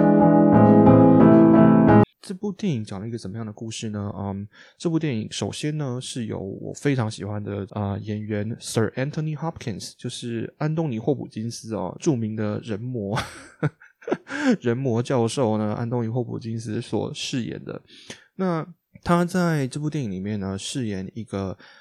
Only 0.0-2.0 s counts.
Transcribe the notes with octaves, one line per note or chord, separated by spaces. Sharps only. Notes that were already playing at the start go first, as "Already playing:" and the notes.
Already playing: E3 G#3 D4
E3 G#3 D4
A2 E3 G#3 C4 G#4
A2 E3 G#3 C4 G#4
C3 E3 A3 E4
C3 E3 A3 E4
A2 G#3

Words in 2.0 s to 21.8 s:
这部电影讲了一个怎么样的故事呢？嗯，这部电影首先呢是由我非常喜欢的啊演员 Sir Anthony Hopkins，就是安东尼霍普金斯哦，著名的人魔 人魔教授呢，安东尼霍普金斯所饰演的。那他在这部电影里面呢，饰演一个